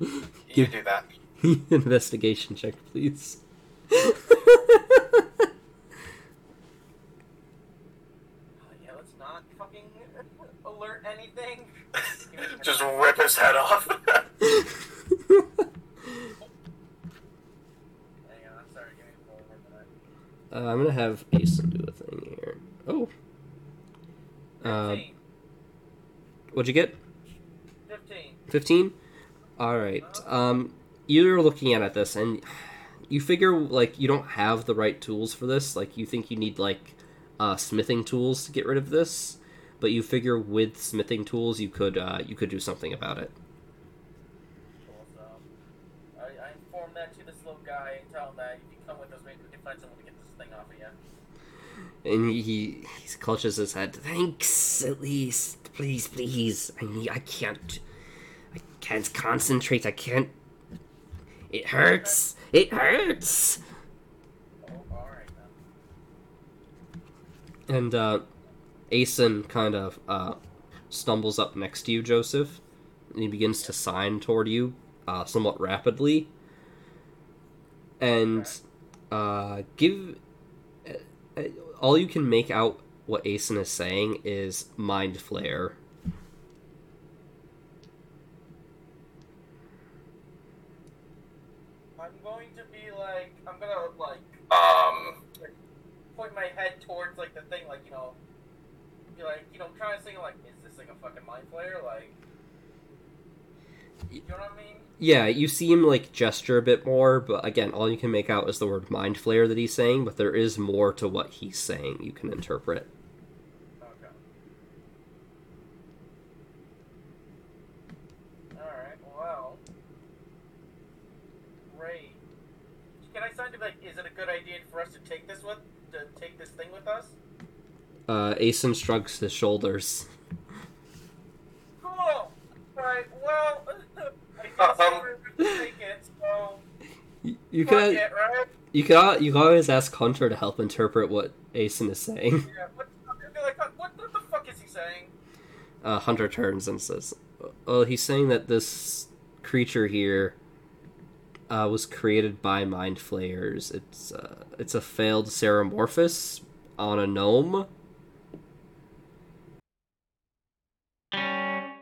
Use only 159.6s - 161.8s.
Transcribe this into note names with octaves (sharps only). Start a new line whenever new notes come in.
G3 C#4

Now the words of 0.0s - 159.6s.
You Give do that. investigation check, please. Yeah, let's not fucking alert anything. Just rip his head off. Hang on, sorry, give me one more minute. Uh, I'm gonna have Asen do a thing here. Oh. Uh, what'd you get? 15. 15 all right um you're looking at this and you figure like you don't have the right tools for this like you think you need like uh smithing tools to get rid of this but you figure with smithing tools you could uh you could do something about it. I, that to this little guy and tell him that if you come with us, maybe we can find someone to get this thing off of you. and he he clutches his head. Thanks at least. Please please. I need i can't i can't concentrate. I can't it hurts it hurts. And uh, Asen kind of uh, stumbles up next to you, Joseph, and he begins to sign toward you uh, somewhat rapidly. And uh, give. Uh, all you can make out what Asen is saying is Mind Flayer. I'm my head towards like the thing, like you know, be like you know, trying to think like, is this like a fucking mind flayer? Like, you know what I mean? Yeah, you see him like gesture a bit more, but again, all you can make out is the word mind flayer that he's saying, but there is more to what he's saying you can interpret. Okay. Alright, well. Great. Can I sign to like, is it a good idea for us to take this with, to take this thing with us? Uh, Asen shrugs his shoulders. Cool! Right, well, I guess Um. we're gonna take it, so. You, you fuck can it, right? you can you can always ask Hunter to help interpret what Asen is saying. Yeah, what, like, what, what the fuck is he saying? Uh, Hunter turns and says, "Well, he's saying that this creature here uh, was created by mind flayers. It's uh, it's a failed Ceramorphous on a gnome.